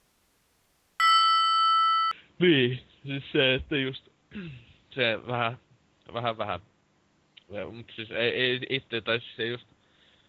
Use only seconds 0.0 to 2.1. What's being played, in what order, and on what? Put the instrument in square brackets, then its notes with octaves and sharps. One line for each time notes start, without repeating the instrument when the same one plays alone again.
[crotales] E6 B6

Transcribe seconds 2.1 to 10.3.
Niin, siis se, että just se vähän, vähän, vähän. Mut siis ei, ei itse, tai siis se just